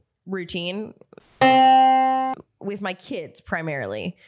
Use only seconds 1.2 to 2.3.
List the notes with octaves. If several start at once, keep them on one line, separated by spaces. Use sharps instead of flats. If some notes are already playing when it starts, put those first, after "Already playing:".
C4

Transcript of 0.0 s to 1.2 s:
routine